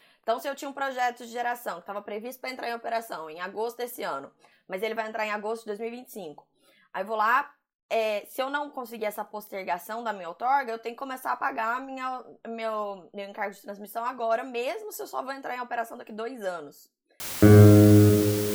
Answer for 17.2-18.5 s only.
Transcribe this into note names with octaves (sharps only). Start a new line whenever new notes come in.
G#2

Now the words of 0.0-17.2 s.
Então, se eu tinha um projeto de geração que estava previsto para entrar em operação em agosto desse ano, mas ele vai entrar em agosto de 2025, aí vou lá, é, se eu não conseguir essa postergação da minha outorga, eu tenho que começar a pagar minha, meu, meu encargo de transmissão agora, mesmo se eu só vou entrar em operação daqui dois anos.